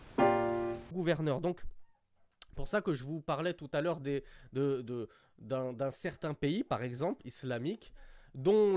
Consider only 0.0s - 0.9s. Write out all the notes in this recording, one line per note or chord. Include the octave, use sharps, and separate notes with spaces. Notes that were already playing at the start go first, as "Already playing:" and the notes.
A#2 F4 G4 D5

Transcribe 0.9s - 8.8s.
gouverneur. Donc, pour ça que je vous parlais tout à l'heure d'un certain pays, par exemple, islamique, dont